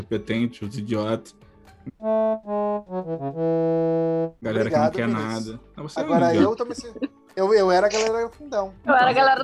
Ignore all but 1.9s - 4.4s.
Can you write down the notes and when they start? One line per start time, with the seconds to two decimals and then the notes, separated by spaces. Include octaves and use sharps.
2.02 A3
2.46 G#3
2.89 F#3
3.04 E3
3.18 C#3
3.33 E3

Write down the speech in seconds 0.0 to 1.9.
repetentes, os idiotas. A